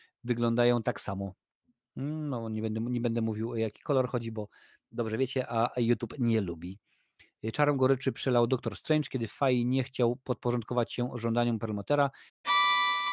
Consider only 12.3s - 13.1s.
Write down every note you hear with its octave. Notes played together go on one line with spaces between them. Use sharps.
B5 D6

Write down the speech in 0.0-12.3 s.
wyglądają tak samo. No, nie będę, nie będę mówił o jaki kolor chodzi, bo dobrze wiecie, a YouTube nie lubi. Czarem goryczy przelał Doktor Strange, kiedy Fai nie chciał podporządkować się żądaniom Perlmuttera,